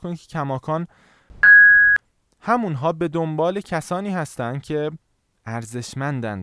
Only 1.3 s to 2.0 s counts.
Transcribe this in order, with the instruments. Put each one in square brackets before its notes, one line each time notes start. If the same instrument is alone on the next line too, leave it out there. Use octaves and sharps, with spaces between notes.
[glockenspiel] F#6 G#6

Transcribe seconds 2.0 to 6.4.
همونها به دنبال کسانی هستن که ارزشمندن